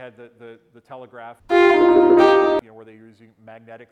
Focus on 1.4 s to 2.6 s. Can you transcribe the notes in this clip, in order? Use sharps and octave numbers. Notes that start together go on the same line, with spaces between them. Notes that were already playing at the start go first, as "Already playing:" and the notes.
F4 G4
G4
D#4
F4
D#4
F4
D#4
F4
D#4 G4
D#4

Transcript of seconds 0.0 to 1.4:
had the, the, the telegraph,